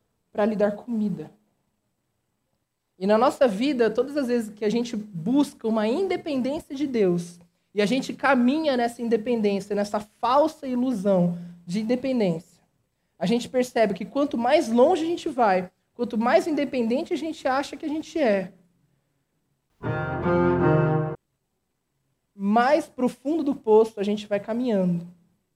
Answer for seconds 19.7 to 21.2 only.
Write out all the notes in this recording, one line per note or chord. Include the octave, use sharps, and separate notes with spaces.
F2 C3 D#3
F3
D#3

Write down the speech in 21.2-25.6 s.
mais profundo do poço a gente vai caminhando.